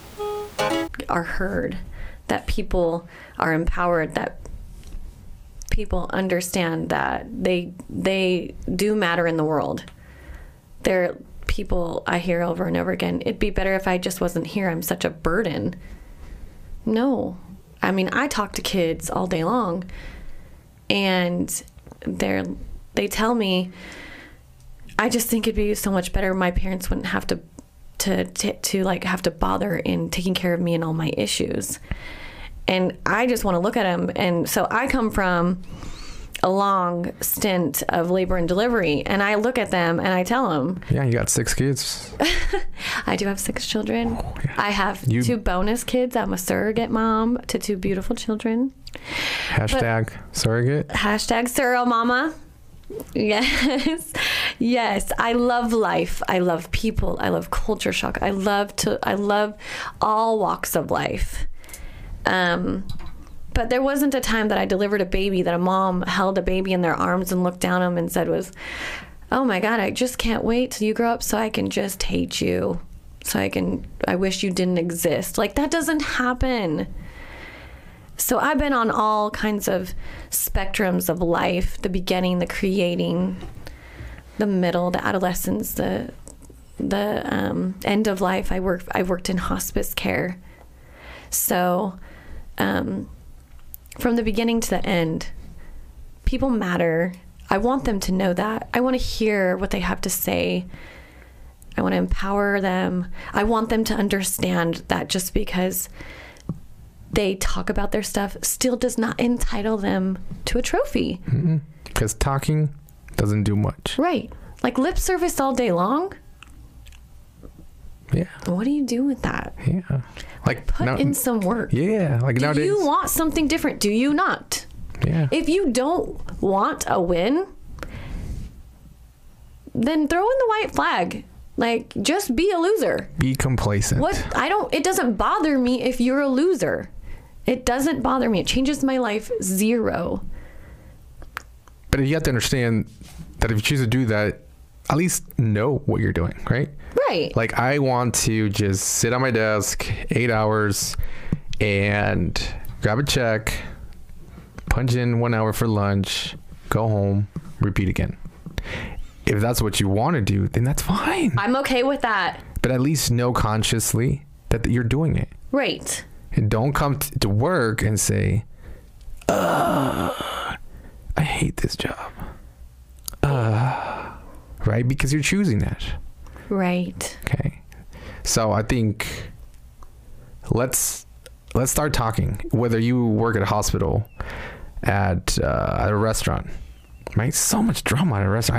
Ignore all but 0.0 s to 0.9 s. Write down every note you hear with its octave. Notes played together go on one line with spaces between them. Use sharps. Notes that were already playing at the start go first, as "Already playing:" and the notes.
G#4
D3 G#3 G#4 C5
C#4 E4 G#4